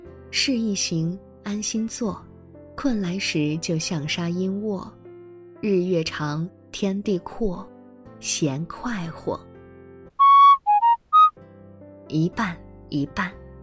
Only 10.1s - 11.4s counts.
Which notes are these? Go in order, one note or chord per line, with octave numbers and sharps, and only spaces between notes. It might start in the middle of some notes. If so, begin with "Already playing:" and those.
C#6
G#5
A#5
D#6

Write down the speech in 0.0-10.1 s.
：“事易行，安心做；困来时就向沙阴卧。日月长，天地阔，闲快活。